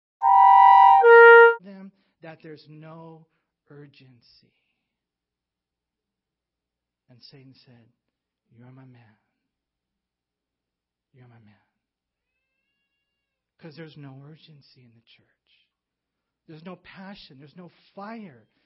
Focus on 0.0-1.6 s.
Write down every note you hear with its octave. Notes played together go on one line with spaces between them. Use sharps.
G5 A#5 B5
A#4